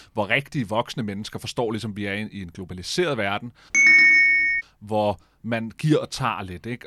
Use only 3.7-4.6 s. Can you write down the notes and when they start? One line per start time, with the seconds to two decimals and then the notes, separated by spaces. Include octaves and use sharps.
3.75 C#7
3.87 A#6
3.99 A#6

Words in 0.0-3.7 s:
Hvor rigtige voksne mennesker forstår, ligesom vi er i, i en globaliseret verden,